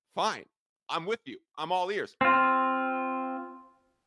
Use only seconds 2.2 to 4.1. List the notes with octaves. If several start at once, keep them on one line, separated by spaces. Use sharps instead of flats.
C4 F4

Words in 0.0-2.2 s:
Fine. I'm with you. I'm all ears.